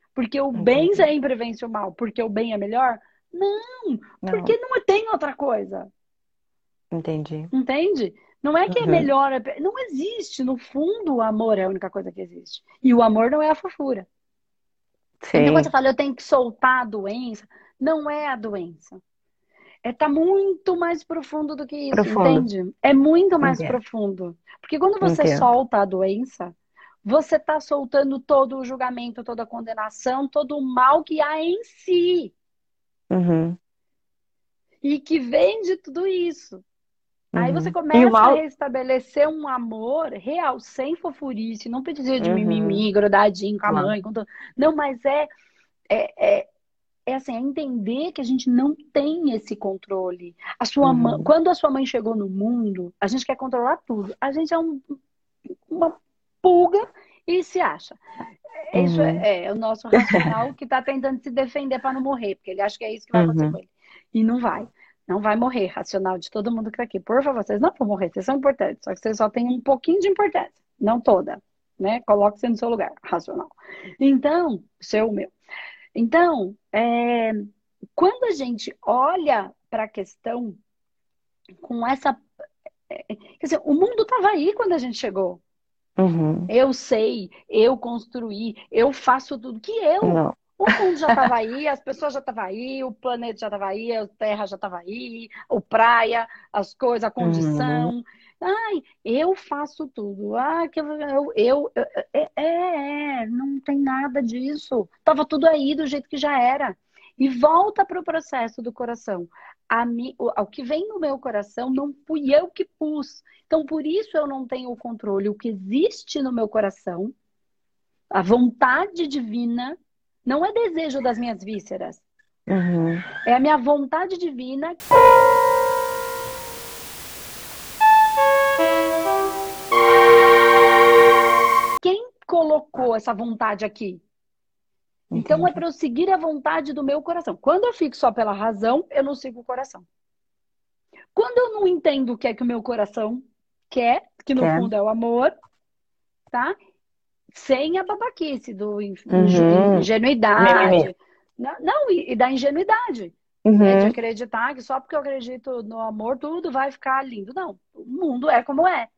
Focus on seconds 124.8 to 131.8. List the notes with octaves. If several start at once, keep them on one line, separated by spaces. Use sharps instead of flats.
A#4 C5 C#5 B5
A5
C#5
E4
G4
A#2 A#4 G5 A#5 C6 C#6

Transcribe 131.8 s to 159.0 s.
Quem colocou essa vontade aqui? Então é para eu seguir a vontade do meu coração. Quando eu fico só pela razão, eu não sigo o coração. Quando eu não entendo o que é que o meu coração quer, que no quer. fundo é o amor, tá? Sem a babaquice do uhum. ingenuidade. Não, não, e, e da ingenuidade. Uhum. Né, de acreditar que só porque eu acredito no amor tudo vai ficar lindo. Não, o mundo é como é.